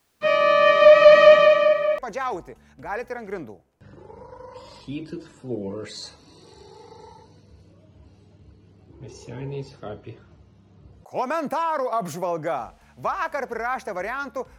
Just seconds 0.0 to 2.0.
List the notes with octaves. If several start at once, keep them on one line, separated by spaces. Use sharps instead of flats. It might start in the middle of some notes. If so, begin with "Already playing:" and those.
D5 D#5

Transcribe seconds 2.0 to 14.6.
padžiauti. Galite ir ant grindų. heated floors. Messiah is happy. Komentarų apžvalga. Vakar priraštė variantų,